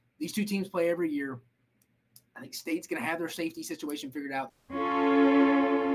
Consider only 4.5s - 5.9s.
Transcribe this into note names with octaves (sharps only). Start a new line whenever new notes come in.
C#4 F4 A4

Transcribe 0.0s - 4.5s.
These two teams play every year. I think State's going to have their safety situation figured out.